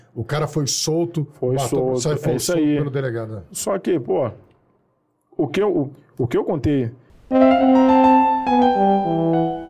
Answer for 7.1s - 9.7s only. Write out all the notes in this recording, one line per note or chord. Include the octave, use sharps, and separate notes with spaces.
C4 D#5
E5
F5
C4 F#5
A#5
A5
A5
B3 G#5
G5
G3
E3
F#5